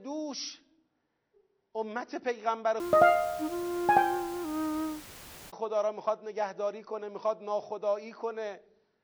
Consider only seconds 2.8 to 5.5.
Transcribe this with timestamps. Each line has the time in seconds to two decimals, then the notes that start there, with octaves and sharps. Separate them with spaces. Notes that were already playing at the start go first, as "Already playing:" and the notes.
Already playing: F4
2.93 D#5
3.02 F5
3.39 D#4
3.50 F4
3.89 G#5
3.97 G5
4.44 D#4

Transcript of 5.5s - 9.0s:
خدا را می‌خواد نگهداری کنه می‌خواد ناخدایی کنه.